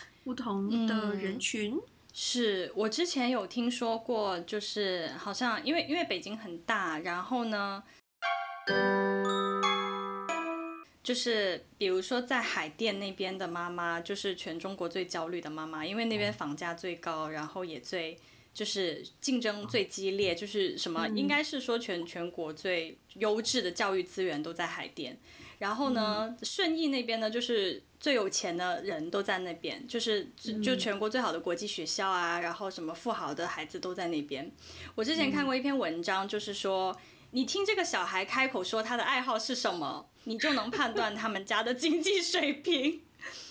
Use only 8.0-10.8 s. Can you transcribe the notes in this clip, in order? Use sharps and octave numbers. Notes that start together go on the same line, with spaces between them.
F5 G5 C#6
G3 B3 G4 G6 A6 G7
D#6 E6
G#5 C#6 D6 C7
E4 D#7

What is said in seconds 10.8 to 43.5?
就是比如说在海淀那边的妈妈，就是全中国最焦虑的妈妈，因为那边房价最高，然后也最。就是竞争最激烈，就是什么？应该是说全全国最优质的教育资源都在海淀，然后呢，顺义那边呢，就是最有钱的人都在那边，就是就全国最好的国际学校啊，然后什么富豪的孩子都在那边。我之前看过一篇文章，就是说，你听这个小孩开口说他的爱好是什么，你就能判断他们家的经济水平。